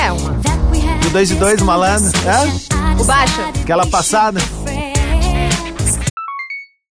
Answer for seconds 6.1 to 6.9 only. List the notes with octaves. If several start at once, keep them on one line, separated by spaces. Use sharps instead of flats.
E6
C#6
C7
C#7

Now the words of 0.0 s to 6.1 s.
é uma. Do 2 e 2, malandro. É? O baixo. Aquela passada.